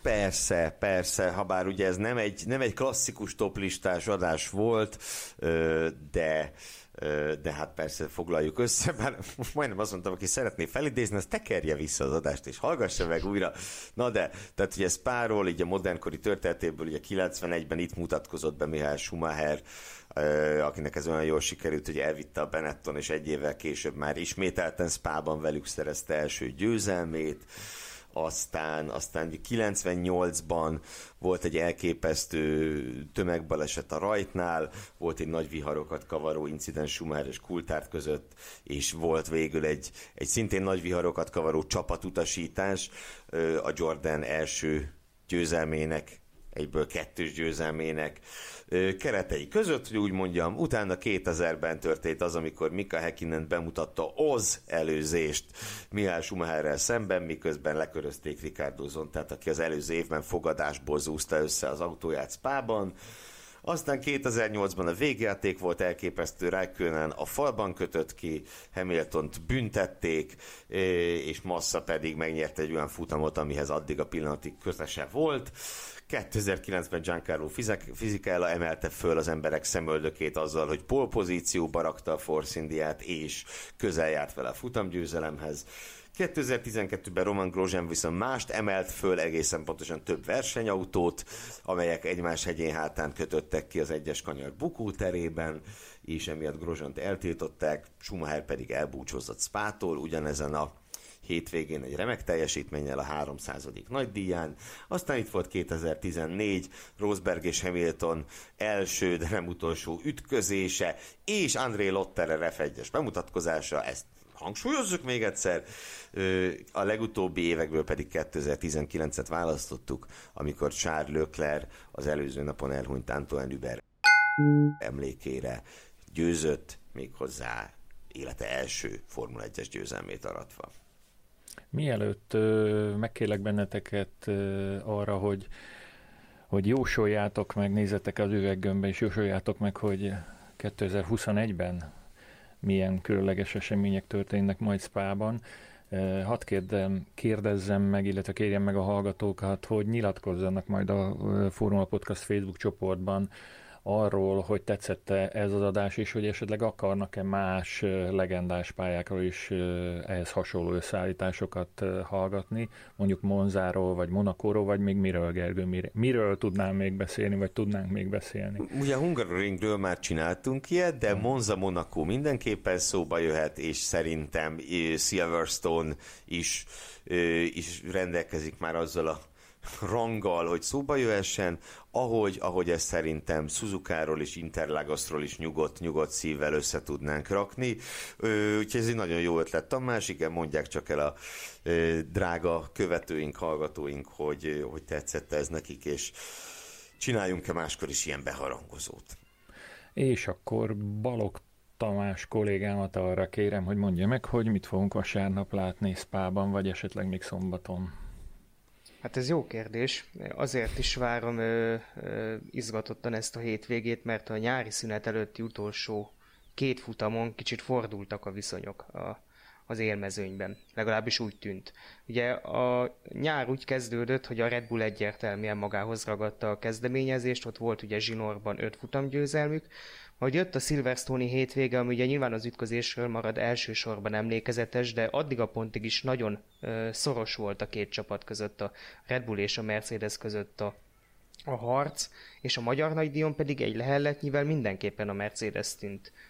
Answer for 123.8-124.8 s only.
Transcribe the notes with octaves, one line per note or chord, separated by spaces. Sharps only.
G#5 F#6 C7
D3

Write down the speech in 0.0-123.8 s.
Persze, persze, ha bár ugye ez nem egy, nem egy klasszikus toplistás adás volt, de de hát persze foglaljuk össze, bár most majdnem azt mondtam, aki szeretné felidézni, az tekerje vissza az adást, és hallgassa meg újra. Na de, tehát ugye Spáról, így a modernkori történetéből, ugye 91-ben itt mutatkozott be Mihály Schumacher, akinek ez olyan jól sikerült, hogy elvitte a Benetton, és egy évvel később már ismételten Spában velük szerezte első győzelmét aztán, aztán 98-ban volt egy elképesztő tömegbaleset a rajtnál, volt egy nagy viharokat kavaró incidens Schumacher és Kultárt között, és volt végül egy, egy szintén nagy viharokat kavaró csapatutasítás a Jordan első győzelmének egyből kettős győzelmének keretei között, hogy úgy mondjam, utána 2000-ben történt az, amikor Mika Häkkinen bemutatta Oz előzést Mihály Schumacherrel szemben, miközben lekörözték Ricardo Zontát, aki az előző évben fogadásból zúzta össze az autóját Spában, aztán 2008-ban a végjáték volt elképesztő, Raikkonen a falban kötött ki, Hamilton-t büntették, és Massa pedig megnyerte egy olyan futamot, amihez addig a pillanatig közese volt. 2009-ben Giancarlo Fisichella emelte föl az emberek szemöldökét azzal, hogy polpozícióba rakta a Force Indiát, és közel járt vele a futamgyőzelemhez. 2012-ben Roman Grosjean viszont mást emelt föl, egészen pontosan több versenyautót, amelyek egymás hegyén hátán kötöttek ki az egyes kanyar bukóterében, és emiatt Grosjean-t eltiltották, Schumacher pedig elbúcsúzott Spától, ugyanezen a hétvégén egy remek teljesítménnyel a 300. nagy díján. Aztán itt volt 2014, Rosberg és Hamilton első, de nem utolsó ütközése, és André Lotterer F1-es bemutatkozása, ezt hangsúlyozzuk még egyszer, a legutóbbi évekből pedig 2019-et választottuk, amikor Charles Leclerc az előző napon elhunyt Antoine Hubert